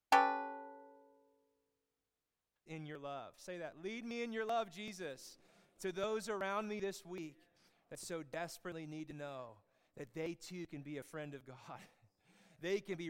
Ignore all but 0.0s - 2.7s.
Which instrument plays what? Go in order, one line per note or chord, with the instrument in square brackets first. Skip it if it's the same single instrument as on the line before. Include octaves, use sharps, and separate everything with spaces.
[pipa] C#4 G4 A4 B4